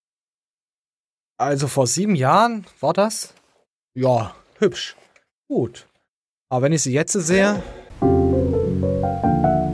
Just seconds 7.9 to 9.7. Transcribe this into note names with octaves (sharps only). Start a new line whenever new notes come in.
F2 C#3 F#3 F4 G4
C5
B4
A#4
A4 B4
F#2 C#3 F#3
B4 C#5
F5 G5
D#2 D3 F3 F5 G5
E5 F#5